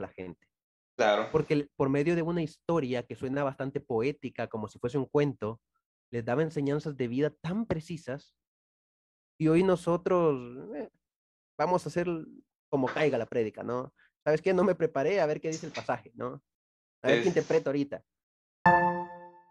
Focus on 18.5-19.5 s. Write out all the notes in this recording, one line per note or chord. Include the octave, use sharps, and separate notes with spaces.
F3 A5